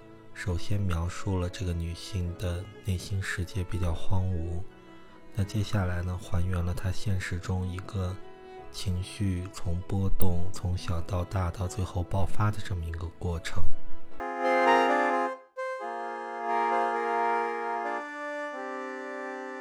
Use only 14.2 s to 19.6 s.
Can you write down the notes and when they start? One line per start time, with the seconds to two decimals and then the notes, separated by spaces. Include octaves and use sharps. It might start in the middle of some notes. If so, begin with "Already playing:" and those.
Already playing: C4 F4 G#4
14.44 C5 C6
14.66 A#4 A#5
14.89 D4 D5
15.12 C5
15.57 C5
15.80 A#3 F4 G#4
16.48 A#4
16.71 C5
16.93 A#4
17.84 D4 D5
18.53 C4 G4